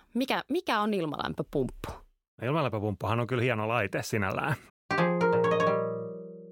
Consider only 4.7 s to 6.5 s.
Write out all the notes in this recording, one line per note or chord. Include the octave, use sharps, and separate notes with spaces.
G4
F3 G#4
A#4
A#2
C#5
D#5
C#5
G3